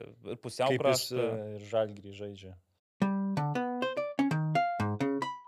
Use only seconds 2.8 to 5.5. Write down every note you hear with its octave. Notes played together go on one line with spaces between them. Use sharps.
G3
D3
B3
C5
D5
C#4
D#3
F5
G#2
C#3
B5